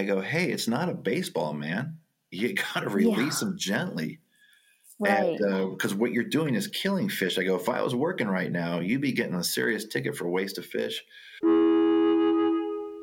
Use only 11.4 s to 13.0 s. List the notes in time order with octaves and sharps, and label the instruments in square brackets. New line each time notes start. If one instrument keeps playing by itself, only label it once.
[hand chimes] E4 [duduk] G#4